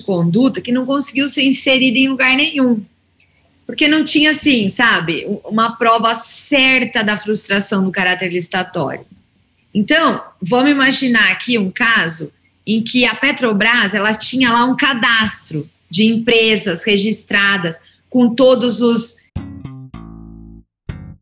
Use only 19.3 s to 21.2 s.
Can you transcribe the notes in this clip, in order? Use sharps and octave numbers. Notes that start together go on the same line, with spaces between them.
F2 G#2 B2 C#4
C3
A1
G1 E2 G2 C3